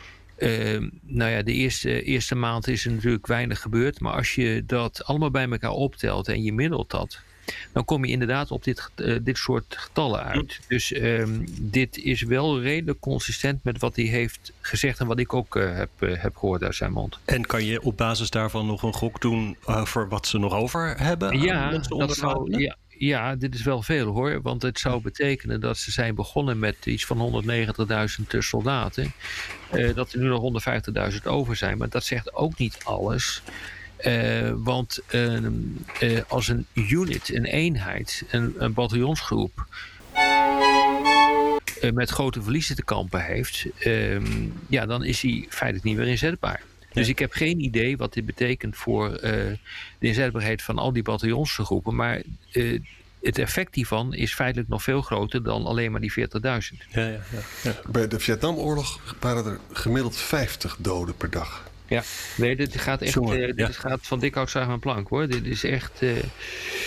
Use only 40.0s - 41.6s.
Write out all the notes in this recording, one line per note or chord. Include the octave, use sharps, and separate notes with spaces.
C#4 G#4 F#5 A5
G#5 B5
D4 A4 A5 C#6